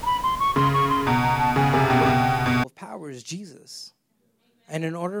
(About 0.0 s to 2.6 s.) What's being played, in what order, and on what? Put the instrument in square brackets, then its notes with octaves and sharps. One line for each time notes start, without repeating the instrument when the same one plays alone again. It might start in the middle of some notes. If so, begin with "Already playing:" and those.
[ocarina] A#5
B5
C6
C#6
[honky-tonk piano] C#3 [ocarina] C6
[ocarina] C#6
C6
[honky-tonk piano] B2 [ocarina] A#5
[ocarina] A#5
A5
[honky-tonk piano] C#3 [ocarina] G#5
[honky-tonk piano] C3 [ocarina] G#5
[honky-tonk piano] B2 [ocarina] G5
[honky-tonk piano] C3
B2
B2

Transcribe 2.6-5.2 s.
of power is Jesus. And in order